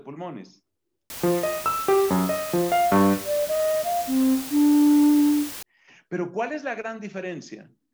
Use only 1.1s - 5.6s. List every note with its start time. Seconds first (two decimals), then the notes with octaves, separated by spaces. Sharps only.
1.23 F3
1.43 D#5
1.66 E6
1.88 G4
2.10 F#2
2.29 D#5
2.53 F3
2.72 F5
2.92 G2
3.26 D5
3.48 D#5
3.85 F5
4.07 C4
4.51 D4